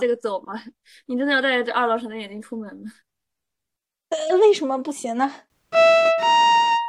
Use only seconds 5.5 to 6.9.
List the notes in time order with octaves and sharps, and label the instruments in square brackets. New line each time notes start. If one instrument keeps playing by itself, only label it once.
[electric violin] E5
A#5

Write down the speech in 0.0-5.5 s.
这个走吗？你真的要带着这二郎神的眼镜出门吗？呃，为什么不行呢？